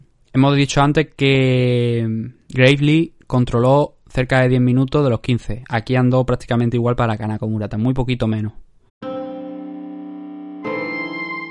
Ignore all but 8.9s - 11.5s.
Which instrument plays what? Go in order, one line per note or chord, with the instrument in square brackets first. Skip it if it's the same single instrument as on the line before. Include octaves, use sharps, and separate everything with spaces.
[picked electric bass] F#3 D4 [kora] C4
[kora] E3 A3 [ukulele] D#4 A4 C5 [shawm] C6